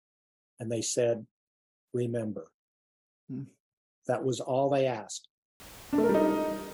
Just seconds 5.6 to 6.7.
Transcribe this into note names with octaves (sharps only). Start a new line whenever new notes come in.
D4
A3
A#4
G3
D#4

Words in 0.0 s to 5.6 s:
And they said, Remember. Hmm. That was all they asked